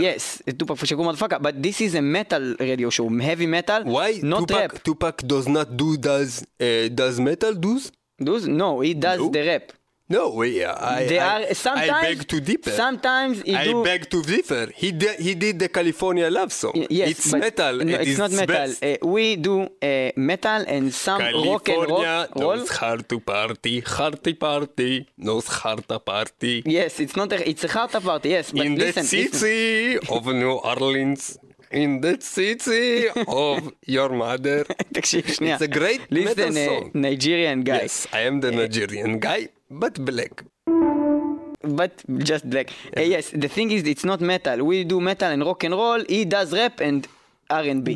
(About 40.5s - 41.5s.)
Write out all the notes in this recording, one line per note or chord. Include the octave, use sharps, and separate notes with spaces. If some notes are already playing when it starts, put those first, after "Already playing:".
E4
D4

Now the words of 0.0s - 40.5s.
Yes, Tupac Shakur motherfucker, but this is a metal radio show, heavy metal, Why not Tupac, rap. Tupac does not do does uh, does metal does? Those, no, he does No. the rap. No, we, I, They I, are sometimes. I beg to differ. Sometimes he I do. beg to differ. He did, he did the California love song. Y- Yes, it's but metal. No, at it's its not metal. best. Uh, we do uh, metal and some rock and roll. California roll. knows hard to party, hard to party, knows hard to party. Yes, it's not. A, it's a harta party. Yes, but In the listen, listen. city of New Orleans, in the city of your mother. תקשיב שנייה. It's a great listen, metal uh, song. Nigerian guy. Yes, I am the Nigerian guy, but black.